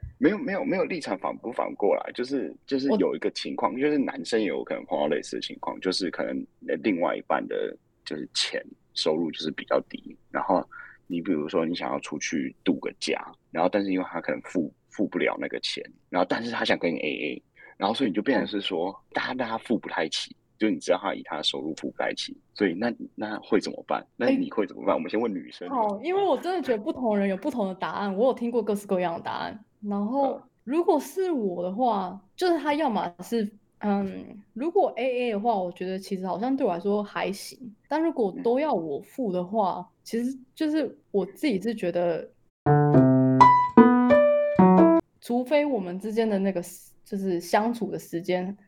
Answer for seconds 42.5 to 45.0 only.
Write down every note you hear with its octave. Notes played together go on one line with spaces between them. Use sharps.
D3
C3
B5
B3
D5
F#3
E4